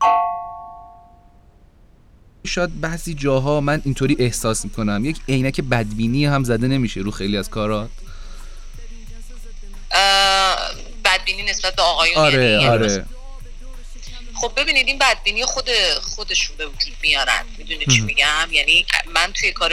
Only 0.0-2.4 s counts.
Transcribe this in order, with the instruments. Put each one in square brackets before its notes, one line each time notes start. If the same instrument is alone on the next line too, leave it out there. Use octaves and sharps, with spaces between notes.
[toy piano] F5 F#5 A5 C#6